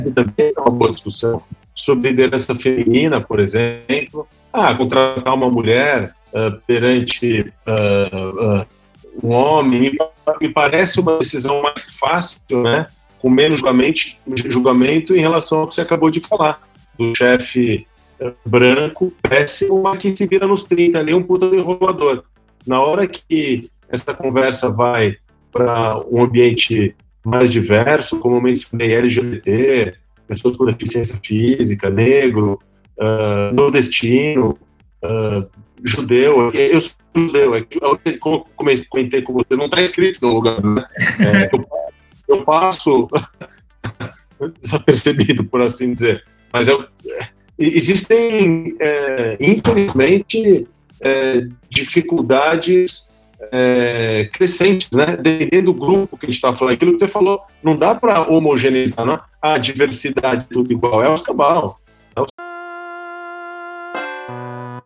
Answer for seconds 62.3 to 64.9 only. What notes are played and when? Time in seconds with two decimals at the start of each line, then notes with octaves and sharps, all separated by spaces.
62.38 F4
63.95 D4 F#4 C5
64.28 B2